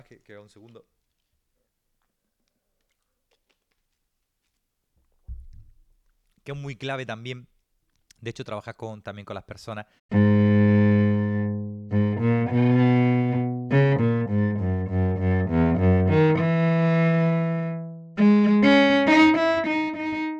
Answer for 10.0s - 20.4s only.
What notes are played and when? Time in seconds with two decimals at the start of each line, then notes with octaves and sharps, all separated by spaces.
10.12 G#2
11.91 G#2
12.21 A#2
12.50 B2
13.71 C#3
14.00 A#2
14.30 G#2
14.60 F#2
14.90 F#2
15.19 F#2
15.50 E2
15.79 F#2
16.09 D#3
16.39 E3
18.18 G#3
18.63 C#4
19.07 D#4
19.37 E4
19.67 D#4
19.97 D#4